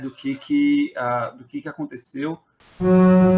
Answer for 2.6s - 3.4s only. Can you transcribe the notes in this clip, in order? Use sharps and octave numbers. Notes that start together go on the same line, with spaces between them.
F#3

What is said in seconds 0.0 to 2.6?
Do que que, uh, do que, que aconteceu.